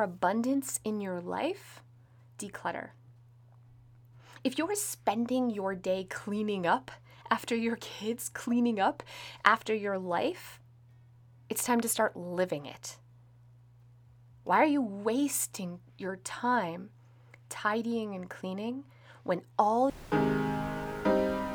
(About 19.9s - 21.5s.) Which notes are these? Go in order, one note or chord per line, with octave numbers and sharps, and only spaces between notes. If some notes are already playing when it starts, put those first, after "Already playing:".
C3 D#3 G#3
G3 C4 D#4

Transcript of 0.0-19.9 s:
abundance in your life? Declutter. If you're spending your day cleaning up after your kids, cleaning up after your life, it's time to start living it. Why are you wasting your time tidying and cleaning when all